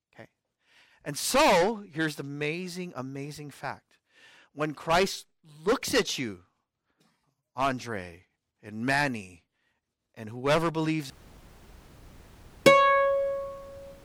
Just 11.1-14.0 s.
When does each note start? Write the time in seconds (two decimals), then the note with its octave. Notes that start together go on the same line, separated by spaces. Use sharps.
12.66 C#5